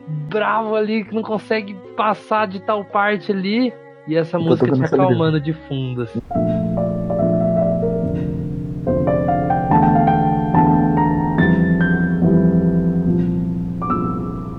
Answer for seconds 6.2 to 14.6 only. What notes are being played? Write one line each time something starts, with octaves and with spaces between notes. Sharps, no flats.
F5
A#1 A#2 A3 E5
D5
D5
A#1 A#2 A3 E5
E5
E5
D5
A#4
F1 F2 D3
F1 F2 D3 C5
D5
F5
G5
E2 D3 A3 A5
G5
F5
G5
E2 D3 A3 A5
A#5
F2 E3 G3 A6
G6
F2 E3 G3
C2 A#2 F3
D6
C2 A#2 F3 E6